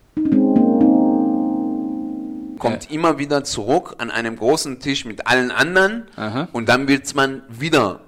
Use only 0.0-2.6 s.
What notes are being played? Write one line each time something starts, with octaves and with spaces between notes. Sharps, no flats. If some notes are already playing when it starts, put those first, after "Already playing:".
D#4
C#4
G#3 C4
A#3 C#4
C4 D#4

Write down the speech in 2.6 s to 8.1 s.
kommt Ja. immer wieder zurück an einem großen Tisch mit allen anderen Aha. und dann wird man wieder